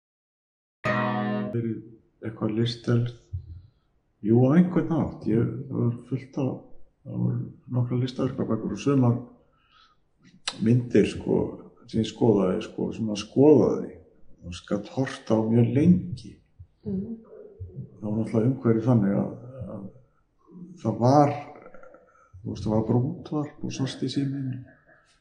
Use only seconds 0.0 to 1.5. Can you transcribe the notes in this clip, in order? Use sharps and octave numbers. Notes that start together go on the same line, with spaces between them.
G#2 B2 D#5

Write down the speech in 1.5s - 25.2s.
verið eitthvað listelð. Jú, á einhvern nátt. Ég, var fullt af, það var nokkra listaverkabækur og sumar myndir, sko, sem ég skoðaði, sko, sem að skoðaði og skatt horta á mjög lengi. Mm. Það var náttúrulega umhverju þannig að, að það var, þú veist, það var bara útvarp og sást í síminn